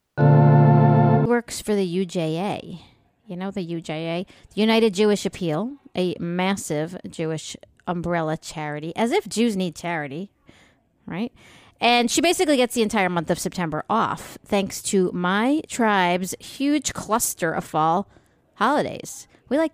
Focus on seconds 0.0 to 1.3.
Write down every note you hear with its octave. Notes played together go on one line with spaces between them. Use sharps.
A#2 D3 A3 C4 F4 A4